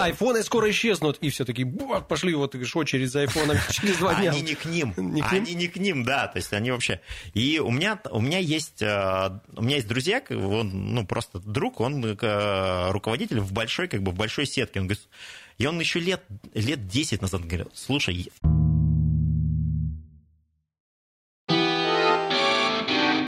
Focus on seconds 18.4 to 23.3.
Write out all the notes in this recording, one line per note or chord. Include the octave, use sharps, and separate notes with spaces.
D#2 A2
E3 B3 G4
F4 A4 D#5
E2 A3 C#5 D6
C3 D#3 D4 F#4 G4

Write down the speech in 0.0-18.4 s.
Айфоны скоро исчезнут, и все такие, пошли, вот, говоришь, очередь за айфонами через два дня. Они не к ним, не к ним? они не к ним, да, то есть они вообще... И у меня, у меня есть, э, у меня есть друзья, он, ну, просто друг, он э, руководитель в большой, как бы, в большой сетке, он говорит, и он еще лет, лет 10 назад говорил, слушай, в